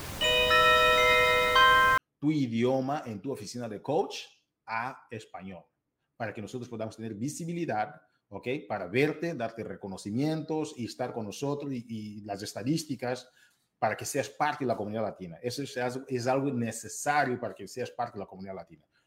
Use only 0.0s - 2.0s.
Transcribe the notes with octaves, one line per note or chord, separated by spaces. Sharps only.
B4 D#5 D#7 F#7
E6 A6 A#6
C7
C6 G6